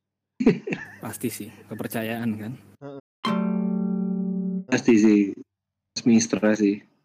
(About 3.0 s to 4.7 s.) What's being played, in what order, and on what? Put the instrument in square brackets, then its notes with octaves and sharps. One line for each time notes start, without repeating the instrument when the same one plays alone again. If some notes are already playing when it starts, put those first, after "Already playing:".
[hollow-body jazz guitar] F#3 G3 A3 C6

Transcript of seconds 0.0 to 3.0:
Pasti sih kepercayaan kan. Heeh.